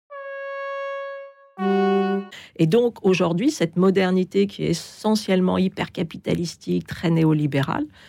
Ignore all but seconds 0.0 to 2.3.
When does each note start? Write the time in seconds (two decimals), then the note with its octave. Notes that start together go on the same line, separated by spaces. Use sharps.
0.13 C#5
1.58 G3 F#4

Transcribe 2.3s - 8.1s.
Et donc aujourd'hui, cette modernité qui est essentiellement hyper-capitalistique, très néolibérale,